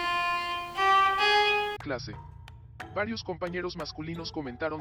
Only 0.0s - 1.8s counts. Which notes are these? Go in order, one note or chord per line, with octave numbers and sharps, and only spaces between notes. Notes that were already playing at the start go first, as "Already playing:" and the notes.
Already playing: F4
G4
G#4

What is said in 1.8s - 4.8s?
clase. Varios compañeros masculinos comentaron